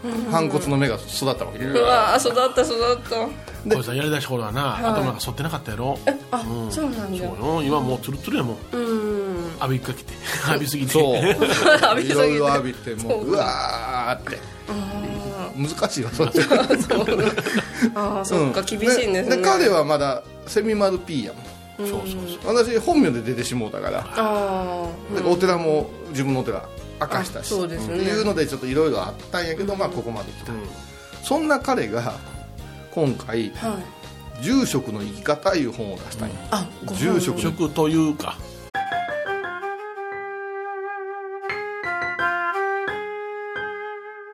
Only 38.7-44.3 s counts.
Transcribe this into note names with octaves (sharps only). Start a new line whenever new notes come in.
G5 G#6
G5
F5 G#6
D5 G#6
G4 G6
F4 G#6
G4
G#4
G4
B6
G4
G#4 C7
F4 B6
B6
F4 G6
G4
G#4 G#6
G6